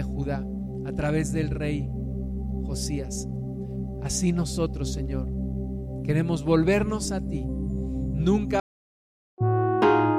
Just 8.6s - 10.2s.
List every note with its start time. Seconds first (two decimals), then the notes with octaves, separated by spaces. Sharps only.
9.40 A2 F#4
9.82 D#4 F4 G#4